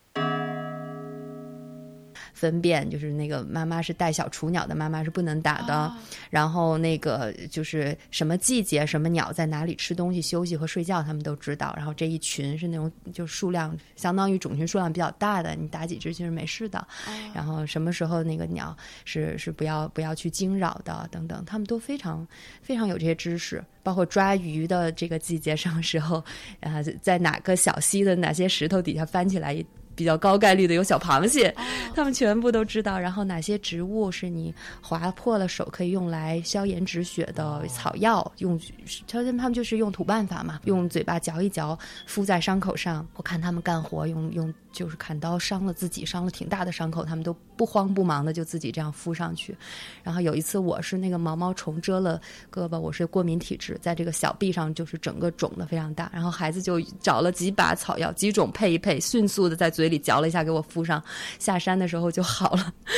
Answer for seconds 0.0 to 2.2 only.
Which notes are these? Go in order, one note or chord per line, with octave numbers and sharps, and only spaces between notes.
D#3 B3 C#4 G#4 D#5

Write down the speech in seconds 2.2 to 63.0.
分辨，就是那个妈妈是带小雏鸟的，妈妈是不能打的。然后那个就是什么季节，什么鸟在哪里吃东西、休息和睡觉，他们都知。知道，然后这一群是那种就数量相当于种群数量比较大的，你打几只其实没事的。然后什么时候那个鸟是是不要不要去惊扰的等等，他们都非常非常有这些知识。包括抓鱼的这个季节什么时候，啊，在哪个小溪的哪些石头底下翻起来比较高概率的有小螃蟹，他们全部都知道。然后哪些植物是你划破了手可以用来消炎止血的草药？用，他们他们就是用土办法嘛，用嘴巴嚼一嚼，敷在伤口上。我看他们干活用用就是砍刀伤了自己，伤了挺大的伤口，他们都不慌不忙的就自己这样敷上去。然后有一次我是那个毛毛虫蛰了胳膊，我是过敏体质，在这个小臂上就是整个肿的非常大。然后孩子就找了几把草药，几种配一配，迅速的在嘴里嚼了一下给我敷上，下山的时候就好了，